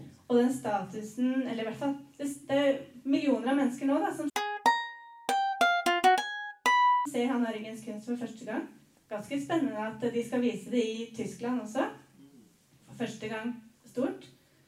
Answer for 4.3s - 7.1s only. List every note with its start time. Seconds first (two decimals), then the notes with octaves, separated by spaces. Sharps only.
4.36 G#4
4.66 A#5
5.29 G5
5.61 F5
5.86 F4
6.04 F#4
6.18 G#5
6.66 B5